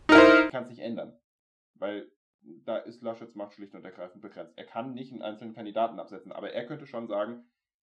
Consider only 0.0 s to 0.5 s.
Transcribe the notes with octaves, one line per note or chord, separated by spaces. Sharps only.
D#4 E4 A#4 C5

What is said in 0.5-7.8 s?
kann es nicht ändern. Weil da ist Laschets Macht schlicht und ergreifend begrenzt. Er kann nicht einen einzelnen Kandidaten absetzen, aber er könnte schon sagen,